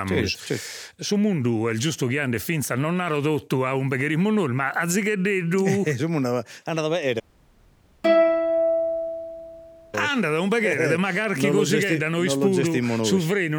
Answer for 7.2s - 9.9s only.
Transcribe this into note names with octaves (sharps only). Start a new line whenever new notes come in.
E4 E5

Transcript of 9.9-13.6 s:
Anda da un baghere, Eh, magari che così gesti- che da noi spuro sul freno